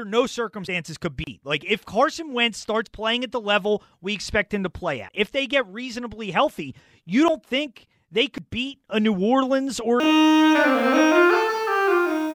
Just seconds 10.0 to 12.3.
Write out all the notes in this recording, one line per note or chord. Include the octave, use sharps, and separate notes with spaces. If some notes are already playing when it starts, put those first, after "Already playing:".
Already playing: D#4
D4
C4
A#3
C4
D#4
F4
A4
A4
G4
F4
D#4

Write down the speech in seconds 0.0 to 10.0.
no circumstances could beat? Like if Carson Wentz starts playing at the level we expect him to play at, if they get reasonably healthy, you don't think they could beat a New Orleans or